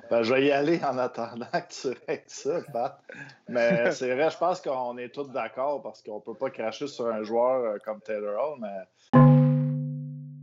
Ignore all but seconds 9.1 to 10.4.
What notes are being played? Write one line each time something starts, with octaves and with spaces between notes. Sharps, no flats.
D3 B3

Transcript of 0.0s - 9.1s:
ben, je vais y aller en attendant que tu règles ça, Pat. Mais c'est vrai, je pense qu'on est tous d'accord parce qu'on peut pas cracher sur un joueur euh, comme Taylor Hall, mais